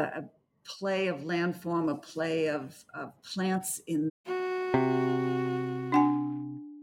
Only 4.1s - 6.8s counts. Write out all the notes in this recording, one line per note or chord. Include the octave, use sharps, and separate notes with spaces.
F#4
C3
D4 F#5 G#5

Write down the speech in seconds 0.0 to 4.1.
a, play of landform, a play of, of plants in